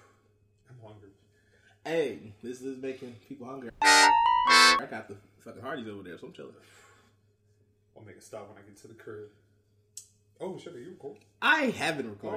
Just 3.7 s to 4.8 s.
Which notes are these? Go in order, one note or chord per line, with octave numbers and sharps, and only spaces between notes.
D4 G4 A#4 D#5 F#5 A5
A#5
B5
B3 E4 A4 C5 C#6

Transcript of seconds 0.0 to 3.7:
I'm hungry. Hey, this is making people hungry.